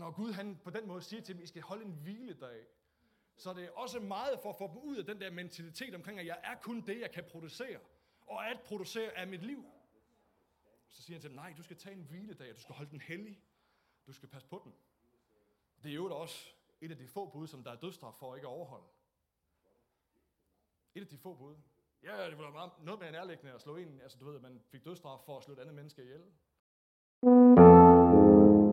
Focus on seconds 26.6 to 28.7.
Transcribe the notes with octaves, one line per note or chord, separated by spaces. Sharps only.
B3
F2 A4
G#2